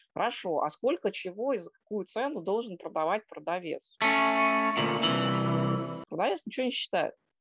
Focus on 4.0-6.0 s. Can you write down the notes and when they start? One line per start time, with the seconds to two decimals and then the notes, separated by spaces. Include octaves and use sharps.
4.02 A3 C#4
4.77 D2 A#2
5.03 C2 E3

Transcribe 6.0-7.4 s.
Продавец ничего не считает.